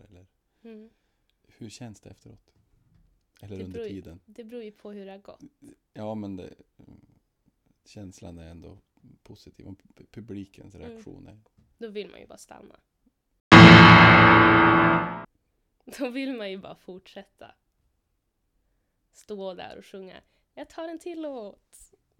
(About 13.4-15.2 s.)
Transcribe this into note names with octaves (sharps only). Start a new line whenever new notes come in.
A#1 E2 A2